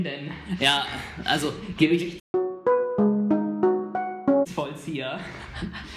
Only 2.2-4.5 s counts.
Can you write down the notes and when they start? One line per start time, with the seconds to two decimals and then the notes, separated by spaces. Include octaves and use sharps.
2.34 F#4
2.67 B4
2.98 G#3
3.31 D#4
3.63 F#4
3.95 F#5
4.28 C#4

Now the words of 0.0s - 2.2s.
Denn? Ja, also gebe ich.